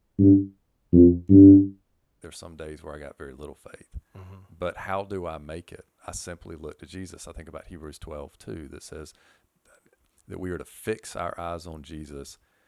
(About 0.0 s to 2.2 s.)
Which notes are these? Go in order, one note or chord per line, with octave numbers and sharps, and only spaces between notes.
G2
F2
G2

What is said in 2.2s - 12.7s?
There's some days where I got very little faith. Mm-hmm. But how do I make it? I simply look to Jesus. I think about Hebrews 12 too, that says that we are to fix our eyes on Jesus,